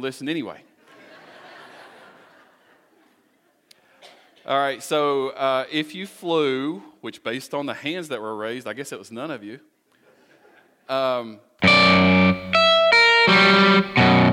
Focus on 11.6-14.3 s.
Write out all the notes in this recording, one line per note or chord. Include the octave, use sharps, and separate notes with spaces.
F#2 D5
E5
A#4
F#3 G3
F#2 B2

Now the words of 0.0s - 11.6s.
to listen anyway. All right, so uh, if you flew, which based on the hands that were raised, I guess it was none of you, um,